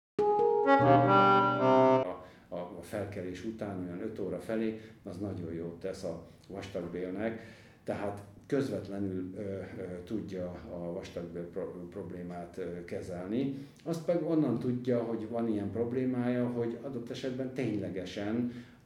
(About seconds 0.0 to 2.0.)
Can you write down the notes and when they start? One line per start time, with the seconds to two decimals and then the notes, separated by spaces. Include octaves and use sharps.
0.19 G#4
0.39 A#4
0.66 C#4
0.79 D#2 B2 D4
1.06 G3
1.57 C3